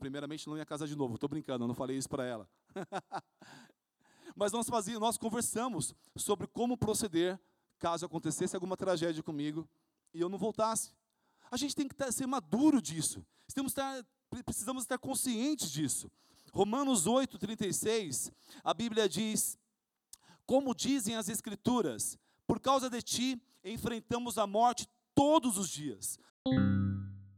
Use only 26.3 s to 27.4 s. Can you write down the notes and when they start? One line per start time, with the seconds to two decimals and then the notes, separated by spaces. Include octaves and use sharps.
26.46 C4
26.51 C3
26.57 G2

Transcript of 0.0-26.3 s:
Primeiramente, não ia casar de novo. Estou brincando, eu não falei isso para ela. Mas nós fazíamos, nós conversamos sobre como proceder caso acontecesse alguma tragédia comigo e eu não voltasse. A gente tem que ser maduro disso. Estar, precisamos estar conscientes disso. Romanos 8, 36, a Bíblia diz: Como dizem as Escrituras, por causa de ti enfrentamos a morte todos os dias.